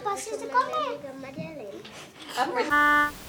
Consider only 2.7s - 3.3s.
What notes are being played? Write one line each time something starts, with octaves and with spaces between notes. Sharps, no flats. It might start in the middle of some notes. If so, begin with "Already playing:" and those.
D4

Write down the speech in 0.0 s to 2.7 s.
parte de comer. A parte